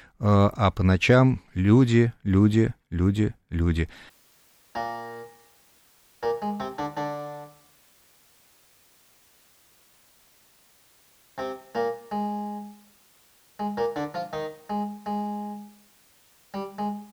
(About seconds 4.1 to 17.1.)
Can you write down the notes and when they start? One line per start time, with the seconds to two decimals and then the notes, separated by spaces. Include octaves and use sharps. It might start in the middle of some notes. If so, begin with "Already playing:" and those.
4.75 A#2 A#3
6.23 A#2 A#3
6.42 G#3
6.60 C3 C4
6.78 D3 D4
6.97 D3 D4
11.38 C3 C4
11.75 A#2 A#3
12.11 G#3
13.59 G#3
13.77 A#2 A#3
13.96 D3 D4
14.14 F3 F4
14.33 D#3 D#4
14.70 G#3
15.06 G#3
16.54 G3
16.79 G#3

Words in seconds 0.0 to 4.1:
а по ночам люди, люди, люди, люди.